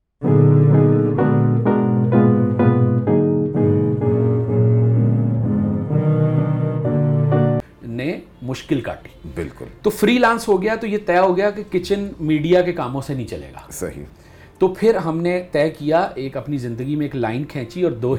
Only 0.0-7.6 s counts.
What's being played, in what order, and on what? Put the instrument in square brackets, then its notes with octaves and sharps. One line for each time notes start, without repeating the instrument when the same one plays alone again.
[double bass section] A#2 D3 [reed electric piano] F#3 B3 D#4 G#4
[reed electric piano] F#3 B3 D#4 G#4
[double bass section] A#2 D3 [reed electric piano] G#3 B3 D4 F#4 A#4
[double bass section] G#2 B2 [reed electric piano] G#3 B3 D4 F#4 A#4
[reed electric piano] A#2 G#3 B3 F4 B4
A#2 G#3 B3 F4 B4
D3 F#3 A#3 D#4 G#4
[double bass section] G#2 B2 [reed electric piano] D3 F#3 A#3 D#4 G#4
[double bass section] F#2 A#2 [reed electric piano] A#3 D4 G#4
[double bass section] F#2 A#2 [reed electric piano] A#3 D4 G#4
[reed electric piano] D3 G#3 B3 D4
[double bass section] F2 G#2 [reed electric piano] D3 G#3 B3 D4
[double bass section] B2 D#3 [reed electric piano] D3 F#3 D4
[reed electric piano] D3 F#3 D4
[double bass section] A#2 D3 [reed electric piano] A#3 D4 F#4 D5
[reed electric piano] A#3 D4 F#4 D5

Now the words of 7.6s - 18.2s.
نے مشکل کاٹی۔ بالکل۔ تو فری لانس ہو گیا تو یہ طے ہو گیا کہ کچن میڈیا کے کاموں سے نہیں چلے گا۔ صحیح۔ تو پھر ہم نے طے کیا ایک اپنی زندگی میں ایک لائن کھینچی اور دو